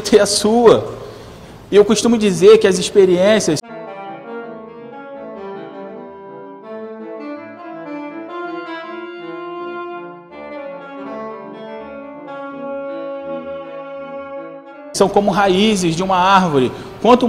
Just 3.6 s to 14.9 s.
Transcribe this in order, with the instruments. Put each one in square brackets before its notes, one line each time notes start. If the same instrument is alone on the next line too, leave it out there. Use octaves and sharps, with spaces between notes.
[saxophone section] A#3
E2 A3
G3
C#3 E3 C#4
A#3
E2 A3
A#3
C#3 E3
C#4
E2 A3
G3
C#3 E3 A3
G3
A3
E2
G3
C#3 E3
A2 A3
A3
E3 A3
D4
A2 E4
F4
E4
E3
D4
A2 E4
F4
E3 F4
E4
A2 F4
E3
D2
D3 F3
D2 D4
D4
C#4
D3 F3
C#4
G3
D2 A3
G3
D3 F3
A3
D4
D2 C#4
D4
D3 F3
C#4
E2 C#4
E3
E2
E3
E2
E3
C#4
D4